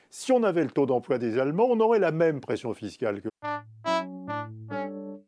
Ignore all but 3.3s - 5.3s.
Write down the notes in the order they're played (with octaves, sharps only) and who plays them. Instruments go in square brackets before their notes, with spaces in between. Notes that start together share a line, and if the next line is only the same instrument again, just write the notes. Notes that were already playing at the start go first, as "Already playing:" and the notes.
[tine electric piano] A2 [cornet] D4
[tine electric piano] F#3 C#4 [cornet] E4
[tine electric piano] A2 [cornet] D4
[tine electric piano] G3 D4 A4 C#5 [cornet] C#4